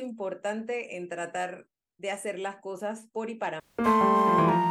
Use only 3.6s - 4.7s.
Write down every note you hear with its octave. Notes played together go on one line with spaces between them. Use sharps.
A#3
A3 C6
G3
F3
E3
F3 A#5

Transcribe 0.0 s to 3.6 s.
importante en tratar de hacer las cosas por y para